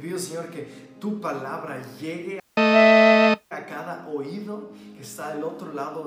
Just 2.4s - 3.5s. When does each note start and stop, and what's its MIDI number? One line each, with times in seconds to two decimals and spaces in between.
2.57 3.34 57
2.57 3.34 75
2.73 3.26 76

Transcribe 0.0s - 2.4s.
pido, Señor, que tu palabra llegue